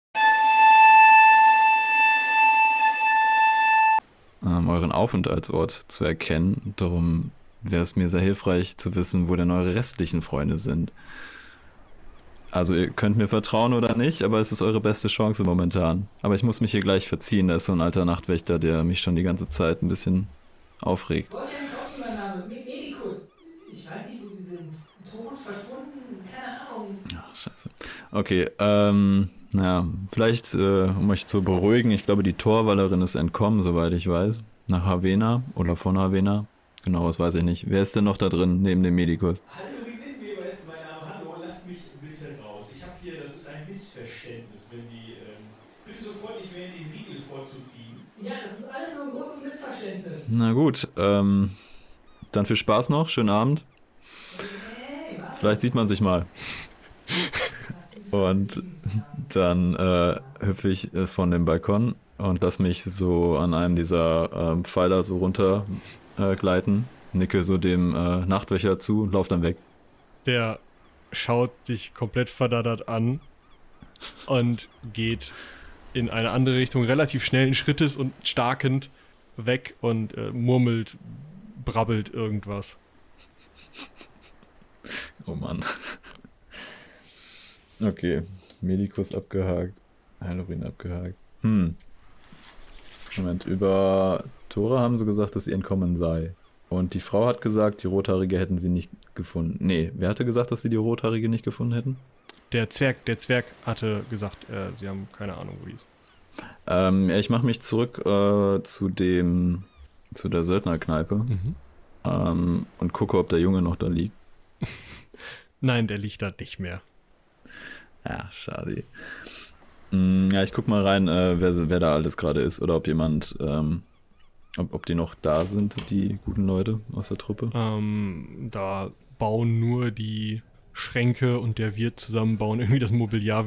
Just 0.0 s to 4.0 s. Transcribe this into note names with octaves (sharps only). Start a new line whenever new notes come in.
A5
A5
A5